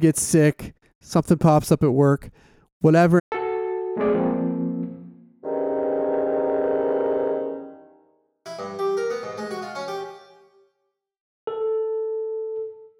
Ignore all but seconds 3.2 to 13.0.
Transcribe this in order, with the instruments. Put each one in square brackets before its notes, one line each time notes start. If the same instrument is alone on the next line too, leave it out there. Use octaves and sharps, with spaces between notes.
[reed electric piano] F#4 A4
F#3 G#3 A3 C4 G#4 D5
F3 A#3 C4
[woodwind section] E2 G2 D#3 F3 C#4 D#4
[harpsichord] E4
G2
G4
A#4
B3
G#2
G#3
F#4
F4
C#4
G4
[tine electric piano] A4